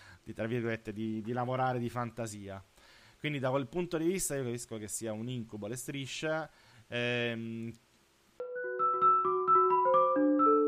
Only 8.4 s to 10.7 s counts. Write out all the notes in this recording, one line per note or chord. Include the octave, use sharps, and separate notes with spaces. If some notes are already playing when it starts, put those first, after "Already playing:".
Already playing: B4
F#6
F#4
E6
F#4
E6
F#4 D6
E6
F#4
B5
C5
D6
D4
E6
A4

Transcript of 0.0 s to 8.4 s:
di, tra virgolette, di, di lavorare di fantasia. Quindi da quel punto di vista io capisco che sia un incubo le strisce. Ehm,